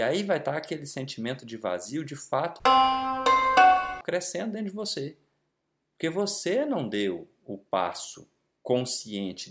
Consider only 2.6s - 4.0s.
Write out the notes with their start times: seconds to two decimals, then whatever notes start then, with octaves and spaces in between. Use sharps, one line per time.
2.65 C4
3.26 C5
3.57 F#4